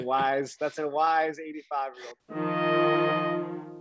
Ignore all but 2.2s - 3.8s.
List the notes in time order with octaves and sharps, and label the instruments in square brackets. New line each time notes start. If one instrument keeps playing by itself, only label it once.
[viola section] D#3 F3 [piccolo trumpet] D#5